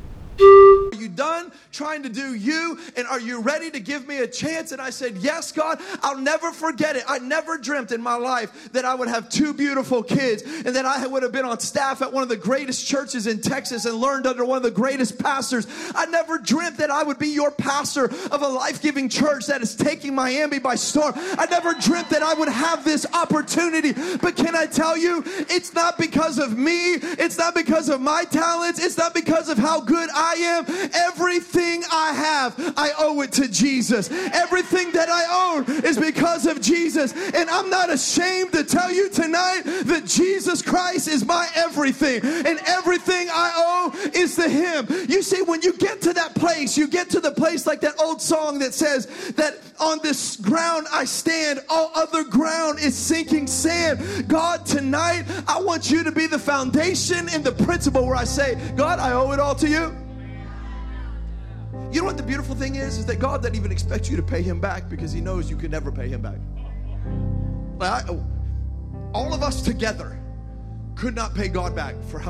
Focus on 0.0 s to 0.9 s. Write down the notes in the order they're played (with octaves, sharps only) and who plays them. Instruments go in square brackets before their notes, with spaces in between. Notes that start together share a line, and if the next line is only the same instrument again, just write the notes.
[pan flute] G4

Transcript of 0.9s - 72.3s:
you done trying to do you? And are you ready to give me a chance? And I said, Yes, God. I'll never forget it. I never dreamt in my life that I would have two beautiful kids and that I would have been on staff at one of the greatest churches in Texas and learned under one of the greatest pastors. I never dreamt that I would be your pastor of a life giving church that is taking Miami by storm. I never dreamt that I would have this opportunity. But can I tell you, it's not because of me, it's not because of my it's not because of how good I am. Everything I have, I owe it to Jesus. Everything that I own is because of Jesus. And I'm not ashamed to tell you tonight that Jesus Christ is my everything. And everything I owe is to Him. You see, when you get to that place, you get to the place like that old song that says that on this ground I stand, all other ground is sinking sand. God, tonight, I want you to be the foundation and the principle where I say, God, I owe it all to you. You know what the beautiful thing is? Is that God doesn't even expect you to pay him back because he knows you can never pay him back. I, all of us together could not pay God back for how